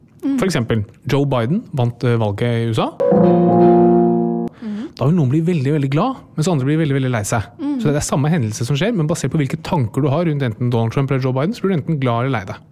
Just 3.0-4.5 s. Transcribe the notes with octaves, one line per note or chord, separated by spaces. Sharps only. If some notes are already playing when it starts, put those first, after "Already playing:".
Already playing: B4 C#5
A#2 F3
A#2 F3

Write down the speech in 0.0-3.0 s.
Mm. F.eks. Joe Biden vant eh, valget i USA.